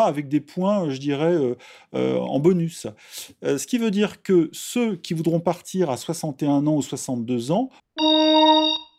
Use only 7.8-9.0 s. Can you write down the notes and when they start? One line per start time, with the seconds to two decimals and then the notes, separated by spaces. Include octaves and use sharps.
7.99 D#4 A#5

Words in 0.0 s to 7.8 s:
avec des points, je dirais, euh, euh, en bonus. Ce qui veut dire que ceux qui voudront partir à 61 ans ou 62 ans